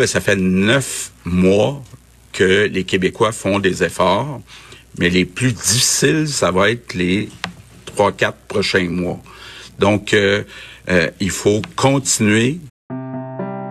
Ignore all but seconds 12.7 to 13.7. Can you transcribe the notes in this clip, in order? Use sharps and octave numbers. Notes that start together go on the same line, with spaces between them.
C3
C3
G3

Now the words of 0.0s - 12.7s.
ben, ça fait neuf mois que les Québécois font des efforts, mais les plus difficiles, ça va être les trois, quatre prochains mois. Donc, euh, euh, il faut continuer